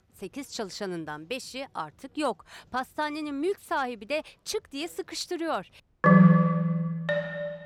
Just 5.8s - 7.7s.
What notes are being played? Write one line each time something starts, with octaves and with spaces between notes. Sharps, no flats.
E3 F#3
D5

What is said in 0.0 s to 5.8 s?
8 çalışanından 5'i artık yok. Pastanenin mülk sahibi de çık diye sıkıştırıyor.